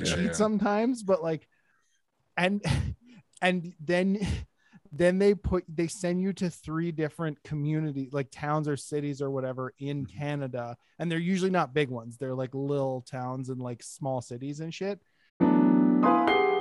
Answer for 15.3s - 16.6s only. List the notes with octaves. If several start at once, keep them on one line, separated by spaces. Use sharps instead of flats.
E3 F#3 A3 B3 D4
E4 B4 F5 G#5 C6 D#6
G4 G#4 F#5 C7 G7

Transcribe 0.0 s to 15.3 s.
They person. cheat yeah. yeah. sometimes, but like, and and then then they put they send you to three different community like towns or cities or whatever in Mm-hmm. Canada and they're usually not big ones they're like little towns and like small cities and shit